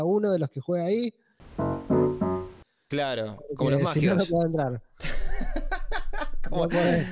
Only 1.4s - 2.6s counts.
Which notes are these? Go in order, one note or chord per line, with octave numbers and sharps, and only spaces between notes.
F#1
F#2 D3 F#3 B3
F#2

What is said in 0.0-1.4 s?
uno de los que juega ahí.